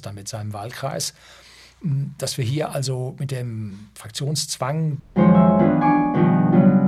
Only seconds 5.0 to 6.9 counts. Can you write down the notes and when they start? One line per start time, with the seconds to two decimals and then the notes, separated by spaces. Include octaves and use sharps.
5.16 F#2 D#3 F3 G#3 C5 C#5
5.35 E5 A#5
5.59 D#3 E3 B3 D4 F4 B4
5.81 D4 G#5 C#6 D6
6.14 G2 B2 D#3 F3 F4
6.52 C#3 F#3 G3 B3 D4 F4